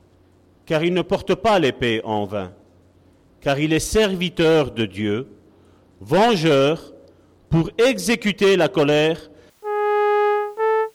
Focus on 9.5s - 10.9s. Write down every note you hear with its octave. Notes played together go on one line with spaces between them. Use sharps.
G#4
A4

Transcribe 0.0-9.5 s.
car il ne porte pas l'épée en vain, car il est serviteur de Dieu, vengeur pour exécuter la colère